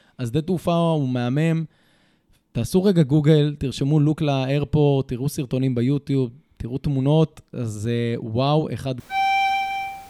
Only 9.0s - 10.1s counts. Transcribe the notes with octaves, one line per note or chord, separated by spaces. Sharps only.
G5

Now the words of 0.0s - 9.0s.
אז שדה תעופה הוא מהמם. תעשו רגע גוגל, תרשמו לוקלה איירפורט, תראו סרטונים ביוטיוב, תראו תמונות, אז זה וואו אחד